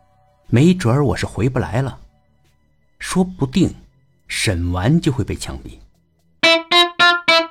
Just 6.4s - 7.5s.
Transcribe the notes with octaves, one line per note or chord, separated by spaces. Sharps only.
E4
F4
F4
E4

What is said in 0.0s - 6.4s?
没准儿我是回不来了。说不定，审完就会被枪毙。